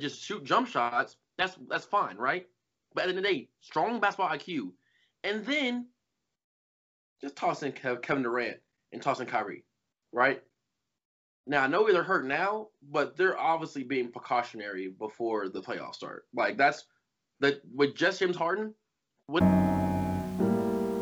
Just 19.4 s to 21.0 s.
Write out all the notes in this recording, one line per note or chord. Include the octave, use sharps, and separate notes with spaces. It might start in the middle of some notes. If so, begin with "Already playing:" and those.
Already playing: G1 F#2 F#3 C4 D#4
A2 G3 A#3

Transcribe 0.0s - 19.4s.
just shoot jump shots, that's that's fine, right? But at the end of the day, strong basketball IQ, and then just toss in Kevin Durant and toss in Kyrie, right? Now I know they're hurt now, but they're obviously being precautionary before the playoffs start. Like that's that with just James Harden, what